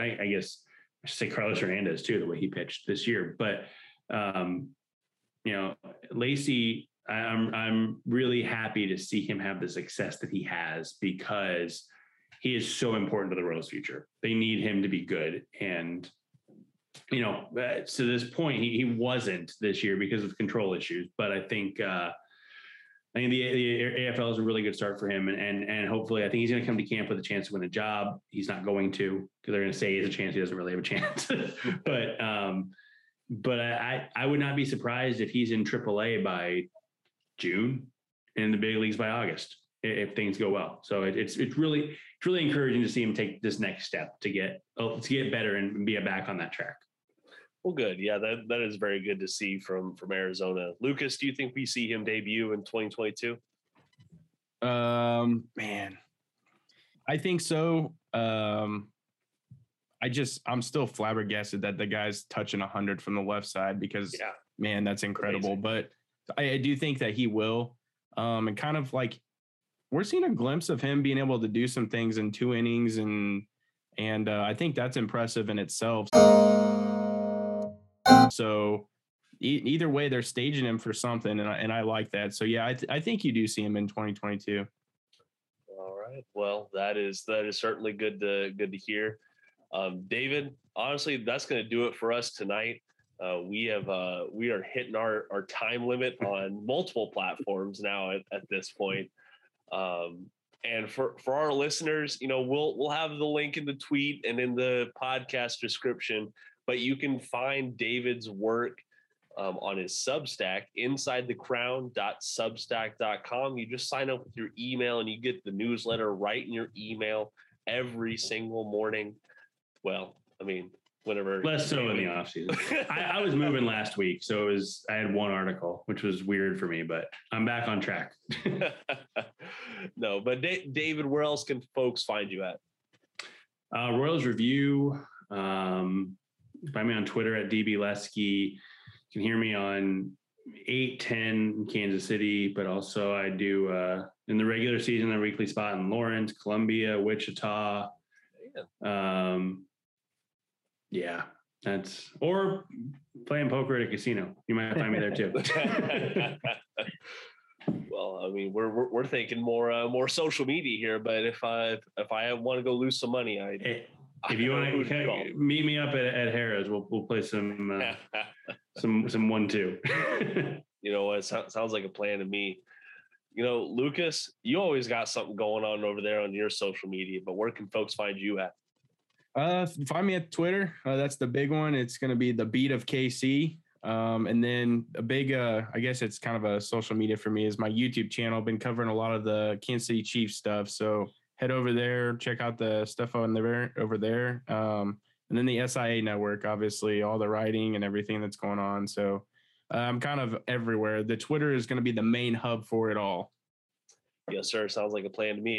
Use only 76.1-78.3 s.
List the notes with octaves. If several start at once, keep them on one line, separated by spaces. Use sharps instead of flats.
G#2 A#3 D#4
A#1 C4 C5 F#5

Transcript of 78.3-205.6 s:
So e- either way, they're staging him for something, and I, and I like that. So yeah, I, th- I think you do see him in 2022. All right. Well, that is that is certainly good to good to hear. Um, David, honestly, that's going to do it for us tonight. Uh, we have uh, we are hitting our our time limit on multiple platforms now at, at this point. Um, and for for our listeners, you know, we'll we'll have the link in the tweet and in the podcast description. But you can find David's work um, on his Substack, inside the crown.substack.com. You just sign up with your email and you get the newsletter right in your email every single morning. Well, I mean, whenever less so in the off season. I, I, was moving last week, so it was I had one article, which was weird for me, but I'm back on track. no, but da- David, where else can folks find you at? Uh, Royals Review. Um, find me on Twitter at DB Lesky. You can hear me on 810 Kansas City, but also I do uh, in the regular season a weekly spot in Lawrence, Columbia, Wichita. Um, yeah, that's or playing poker at a casino. You might find me there too. well, I mean, we're, we're, we're thinking more uh, more social media here, but if I if I want to go lose some money, I. Hey, if you want to meet me up at, at Harrah's, we'll we'll play some uh, some some one two. you know, it sounds like a plan to me. You know, Lucas, you always got something going on over there on your social media, but where can folks find you at? Uh, find me at Twitter. Uh, that's the big one. It's going to be the beat of KC. Um, and then a big, uh, I guess it's kind of a social media for me is my YouTube channel. I've been covering a lot of the Kansas City Chiefs stuff. So head over there, check out the stuff on there over there. Um, and then the SIA network, obviously all the writing and everything that's going on. So uh, I'm kind of everywhere. The Twitter is going to be the main hub for it all. Yes, sir. Sounds like a plan to me.